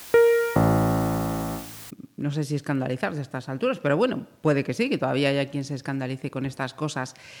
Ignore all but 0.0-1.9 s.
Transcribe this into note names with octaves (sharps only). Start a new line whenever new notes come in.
A#4
A1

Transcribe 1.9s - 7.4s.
no sé si escandalizarse a estas alturas, pero bueno, puede que sí, que todavía haya quien se escandalice con estas cosas.